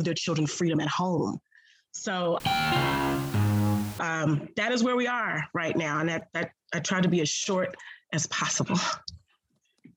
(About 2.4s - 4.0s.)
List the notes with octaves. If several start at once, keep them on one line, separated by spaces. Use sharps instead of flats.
D#2 G5
C#3 F4
G#2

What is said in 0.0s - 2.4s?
their children freedom at home. So